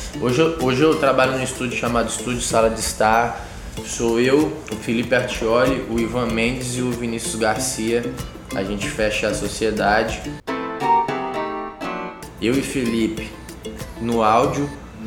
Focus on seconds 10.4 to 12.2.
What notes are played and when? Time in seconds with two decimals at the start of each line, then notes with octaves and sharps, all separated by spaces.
10.47 A2 F3 C4 E4 A4 B4
10.80 A#3 F#4 G4 A#4 B4 A#5
11.08 F#3 B3 C4 E4 G4 G#4
11.34 A3 D#4 G4
11.81 F3 F#3 A#3 D4 E4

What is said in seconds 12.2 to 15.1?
Eu e Felipe no áudio,